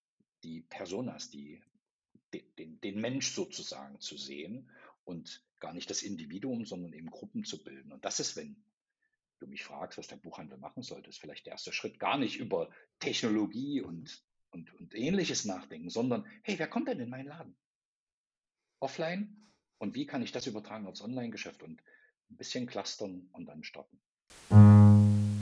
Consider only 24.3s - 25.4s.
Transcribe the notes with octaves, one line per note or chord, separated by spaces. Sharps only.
G#2